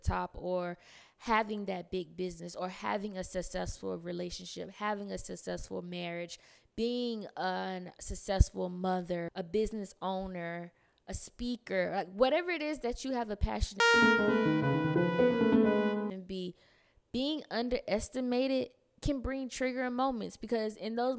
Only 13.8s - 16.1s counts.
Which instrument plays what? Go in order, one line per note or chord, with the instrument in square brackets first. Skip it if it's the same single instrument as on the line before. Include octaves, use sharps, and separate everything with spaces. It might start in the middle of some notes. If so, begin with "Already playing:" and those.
Already playing: [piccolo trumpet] A#4
[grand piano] A#3
A3
G#3
[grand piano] A3 [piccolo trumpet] B4
[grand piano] D#3
[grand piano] C#3 [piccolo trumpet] B4
[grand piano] D#3
D#3
[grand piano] F3 [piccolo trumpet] B4
[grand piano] B3
A#3
A3
A3
[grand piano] G#3 [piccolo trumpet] B4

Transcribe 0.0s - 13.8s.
top or having that big business or having a successful relationship, having a successful marriage, being a successful mother, a business owner, a speaker, like whatever it is that you have a passion